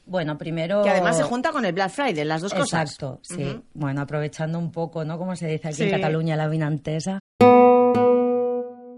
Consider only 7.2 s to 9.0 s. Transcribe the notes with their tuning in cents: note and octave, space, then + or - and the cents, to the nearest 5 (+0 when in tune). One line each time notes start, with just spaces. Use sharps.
B3 -5
B3 -10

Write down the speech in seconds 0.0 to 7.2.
Bueno, primero... Que además se junta con el Black Friday, las dos cosas. Exacto, sí. Bueno, aprovechando un poco, ¿no? Como se dice aquí Sí. en Cataluña, la vinantesa.